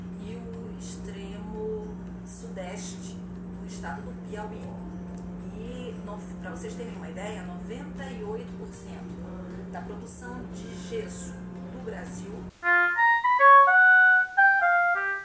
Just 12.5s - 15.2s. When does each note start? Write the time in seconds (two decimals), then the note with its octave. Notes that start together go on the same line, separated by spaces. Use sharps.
12.64 F4
12.97 A#5
13.24 B5
13.39 C#5
13.67 F#5
14.38 G5
14.62 F5
14.95 G4